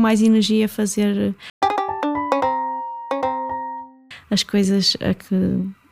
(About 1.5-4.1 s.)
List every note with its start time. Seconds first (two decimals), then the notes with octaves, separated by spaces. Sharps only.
1.62 G4 G#5
1.70 G#4
1.78 G4
1.89 A5
2.03 D4
2.15 B5
2.32 C#4
2.42 C4 A#5
3.11 C#4
3.23 C4 A#5
3.49 A#5